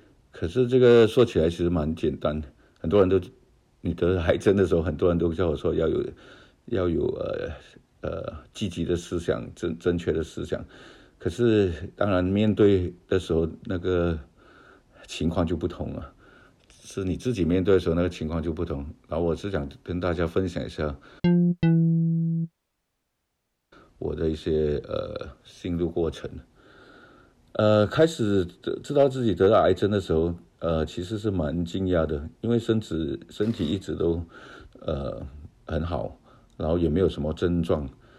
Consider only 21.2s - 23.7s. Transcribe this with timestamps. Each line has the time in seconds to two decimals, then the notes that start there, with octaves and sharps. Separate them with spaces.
21.24 F3
21.63 E3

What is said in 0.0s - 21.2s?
可是这个说起来其实蛮简单，很多人都，你得癌症的时候，很多人都叫我说要有，要有呃呃积极的思想，正正确的思想。可是当然面对的时候，那个情况就不同了，是你自己面对的时候，那个情况就不同。然后我是想跟大家分享一下